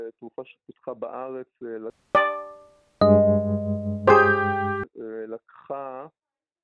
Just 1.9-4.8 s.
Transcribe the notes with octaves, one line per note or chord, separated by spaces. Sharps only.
D5
G2 G#3 D#5
G4 G#4 C5 G5 G6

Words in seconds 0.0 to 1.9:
תרופה שפותחה בארץ